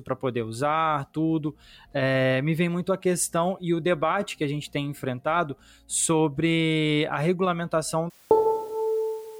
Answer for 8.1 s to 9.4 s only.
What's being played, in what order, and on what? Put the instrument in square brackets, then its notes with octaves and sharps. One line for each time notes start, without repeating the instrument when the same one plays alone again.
[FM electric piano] A4